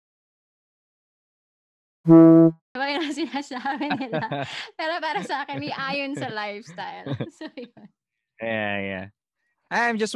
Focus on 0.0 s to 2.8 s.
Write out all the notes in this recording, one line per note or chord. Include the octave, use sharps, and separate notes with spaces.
E3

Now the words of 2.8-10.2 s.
ba yun ang sinasabi nila? Pero para sa akin, iayon sa lifestyle. So, yun. Yeah, yeah. I'm just